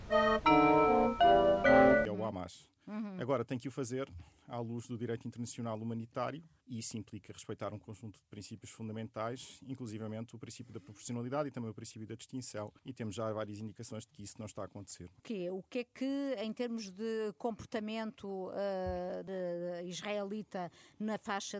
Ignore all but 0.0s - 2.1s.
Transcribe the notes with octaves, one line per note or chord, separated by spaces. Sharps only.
A3 D#5
D3 D#3 D#4 A#5 E6 D7
A#3 C4
E2 G3 E4 D5 F5
D2 C3 A3 C4 C#5 D5 F#6 B6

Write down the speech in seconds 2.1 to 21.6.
é o uhum. Hamas. Uhum. Agora, tem que o fazer à luz do direito internacional humanitário e isso implica respeitar um conjunto de princípios fundamentais, inclusivamente o princípio da proporcionalidade e também o princípio da distinção, e temos já várias indicações de que isso não está a acontecer. O que, o que é que, em termos de comportamento uh, de israelita na faixa